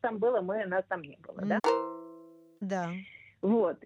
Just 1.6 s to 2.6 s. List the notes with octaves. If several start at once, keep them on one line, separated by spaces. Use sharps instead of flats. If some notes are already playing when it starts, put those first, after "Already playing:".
E3 A#4 C5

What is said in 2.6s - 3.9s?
Да. Вот.